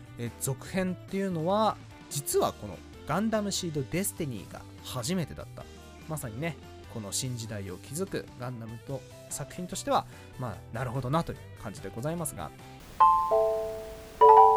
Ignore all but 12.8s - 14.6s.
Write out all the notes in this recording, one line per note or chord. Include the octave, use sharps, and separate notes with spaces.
A5 C6
A4 E5 G5
A4 D5 F#5 B5
A5
G5 B5